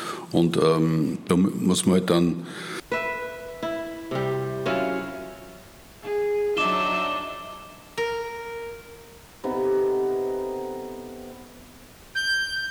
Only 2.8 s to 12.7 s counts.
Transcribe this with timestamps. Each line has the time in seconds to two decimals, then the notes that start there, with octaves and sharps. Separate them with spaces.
2.92 B4 E5
3.63 E4
4.11 C3 G3
4.66 F#3 C#4 E4 F4
6.03 G#4
6.57 F#3 D4 D#4 E5 D6 E7 G7
7.98 A#4
9.44 C3 B3 D#4 A4
12.15 G6